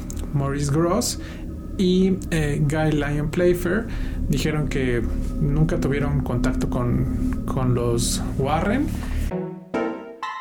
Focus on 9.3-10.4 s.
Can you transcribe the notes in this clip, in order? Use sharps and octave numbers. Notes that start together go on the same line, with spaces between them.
E3 F#3
G3 A#3 C4 E4 A4 A#4
A5 B5 C6 E6 A#6 B6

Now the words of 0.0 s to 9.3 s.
Maurice Gross y eh, Guy Lyon Playfair, dijeron que nunca tuvieron contacto con, con los Warren